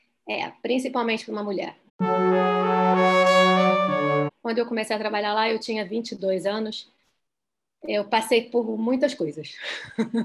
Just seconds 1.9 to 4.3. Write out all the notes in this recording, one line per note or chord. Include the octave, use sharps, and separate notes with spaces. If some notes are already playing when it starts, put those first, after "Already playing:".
F#3 A4
G#4
A4
C#5
C#5
D5
D3 C#5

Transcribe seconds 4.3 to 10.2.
Quando eu comecei a trabalhar lá, eu tinha 22 anos. Eu passei por muitas coisas.